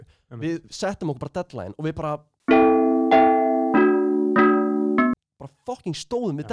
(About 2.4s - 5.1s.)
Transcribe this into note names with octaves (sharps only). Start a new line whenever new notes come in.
C4 E4 A4 E5 G5
C4 E4 A4 E5 G5
A3 D4 F#4
A3 D4 F#4
B3